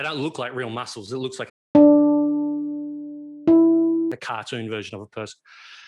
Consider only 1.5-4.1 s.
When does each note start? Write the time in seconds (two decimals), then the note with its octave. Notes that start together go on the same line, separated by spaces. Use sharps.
1.75 D4
3.47 E4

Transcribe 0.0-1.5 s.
don't look like real muscles. It looks like